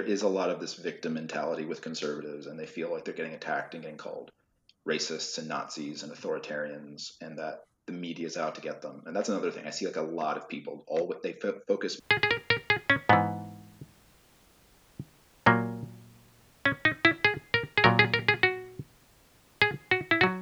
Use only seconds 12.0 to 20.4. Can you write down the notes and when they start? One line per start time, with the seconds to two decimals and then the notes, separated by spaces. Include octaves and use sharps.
12.11 G#4
12.23 G#4
12.31 A#4
12.50 A#4
12.70 G#4
12.90 C#4
13.09 G#2 E3 B3
15.46 A#2 F#3 A#3
16.65 C#4
16.85 D#4
17.05 E4
17.25 G#4
17.54 A#4
17.78 G#4
17.84 A#2 F#3 A#4
17.99 G#4
18.14 A#4
18.28 G#4
18.43 F#4
19.62 G#4
19.91 F#4
20.11 E4
20.21 F#3 F#4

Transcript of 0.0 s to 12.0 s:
is a lot of this victim mentality with conservatives, and they feel like they're getting attacked and getting called racists and Nazis and authoritarians, and that the media is out to get them. And that's another thing. I see like a lot of people all they focus